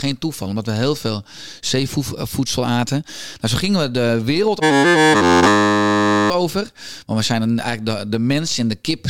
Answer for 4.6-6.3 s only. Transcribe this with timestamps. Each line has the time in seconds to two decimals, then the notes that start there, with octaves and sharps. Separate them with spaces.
4.62 D#3
4.71 C#3
4.84 F3
4.95 D#3
5.14 G#2
5.21 F2
5.42 F2
5.46 G#2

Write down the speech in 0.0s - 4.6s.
geen toeval, omdat we heel veel zeevoedsel aten. Nou, zo gingen we de wereld